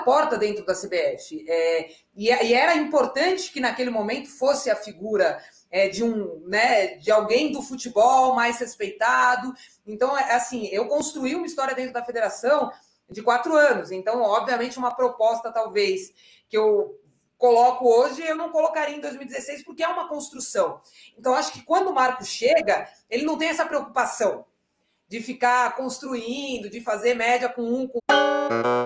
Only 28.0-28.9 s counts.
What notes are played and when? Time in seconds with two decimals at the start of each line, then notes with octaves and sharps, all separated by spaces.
28.09 D4 G#4 C#5 F#6 G7
28.49 A#2
28.63 B2